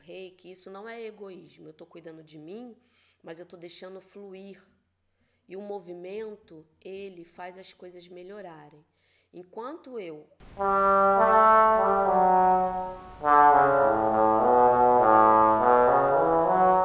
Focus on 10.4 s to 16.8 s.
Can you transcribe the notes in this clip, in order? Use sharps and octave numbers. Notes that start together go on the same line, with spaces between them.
G3
A3
G3
F#3
D3
C#3
A2
A2
B2
B2
A2
B2
C#3
E3
F#3